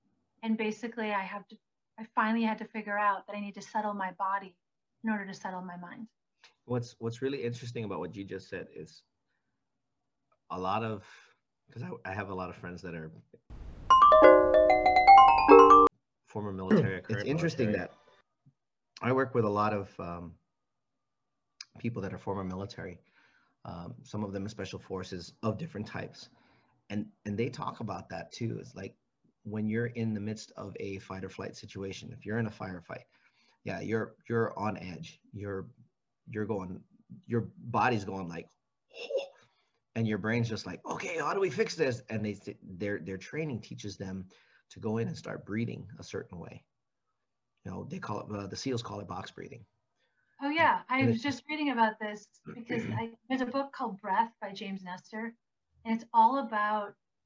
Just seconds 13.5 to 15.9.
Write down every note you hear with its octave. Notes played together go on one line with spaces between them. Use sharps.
C6
D6
D#5
D#4 F#4 C5 D5
D#5
F#5
F#5
F#5
G5
C6
A#5
A5
D4 G4 A#4 A#5
C6
D6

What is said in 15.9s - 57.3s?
former military it's interesting military. that i work with a lot of um, people that are former military um, some of them special forces of different types. And and they talk about that too. It's like when you're in the midst of a fight or flight situation if you're in a firefight yeah you're you're on edge. You're you're going your body's going like oh, and your brain's just like okay how do we fix this? And they their their training teaches them to go in and start breathing a certain way. You know they call it uh, the seals call it box breathing oh yeah i was just reading about this because I, there's a book called breath by james nestor and it's all about